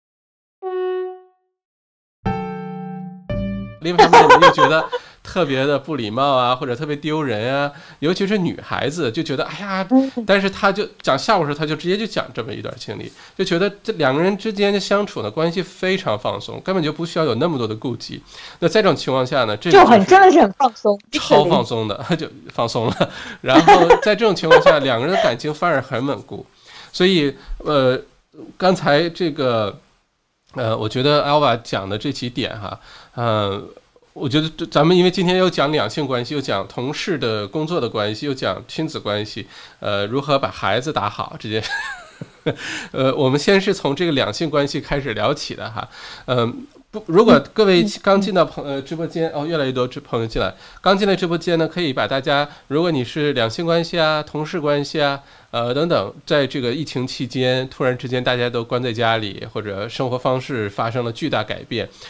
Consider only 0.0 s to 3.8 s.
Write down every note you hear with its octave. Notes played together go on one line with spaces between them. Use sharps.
F#4
D#3 F#3 A4 G5
A1 G3 D5